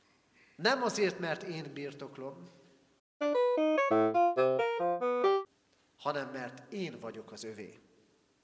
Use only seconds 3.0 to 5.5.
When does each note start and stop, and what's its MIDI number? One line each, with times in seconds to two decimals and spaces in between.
3.21 3.31 62
3.34 3.57 71
3.57 3.74 63
3.77 3.87 73
3.90 4.08 45
4.14 4.29 65
4.36 4.56 48
4.58 4.79 70
4.79 4.94 53
5.01 5.21 59
5.23 5.37 67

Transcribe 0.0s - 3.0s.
nem azért, mert én birtoklom,